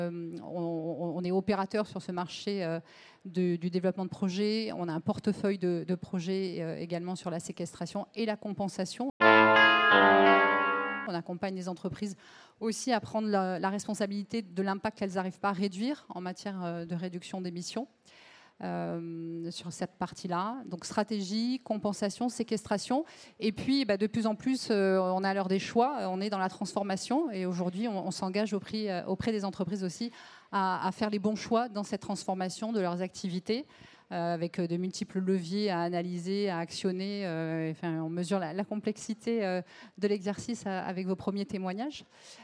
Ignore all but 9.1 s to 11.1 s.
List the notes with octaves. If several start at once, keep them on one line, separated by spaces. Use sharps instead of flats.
A2 F4
G#4
G2 G#3
C#4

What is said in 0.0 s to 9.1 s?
On, est opérateur sur ce marché du développement de projets. On a un portefeuille de, projets également sur la séquestration et la compensation.